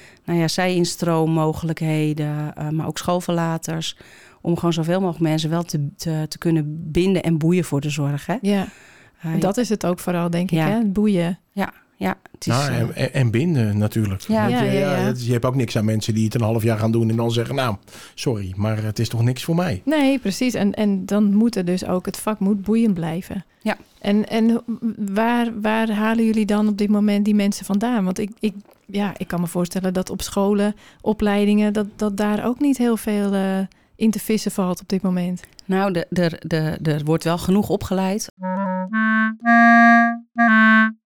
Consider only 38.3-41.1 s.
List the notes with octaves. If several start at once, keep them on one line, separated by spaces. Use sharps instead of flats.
F#3
G3
F#3
A3
A#3
A#3
A3